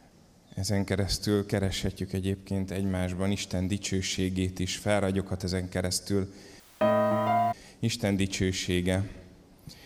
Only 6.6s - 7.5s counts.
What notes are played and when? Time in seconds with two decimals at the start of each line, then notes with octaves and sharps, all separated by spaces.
6.81 A2 D#5
7.11 A2
7.27 F5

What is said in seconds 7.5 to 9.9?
Isten dicsősége.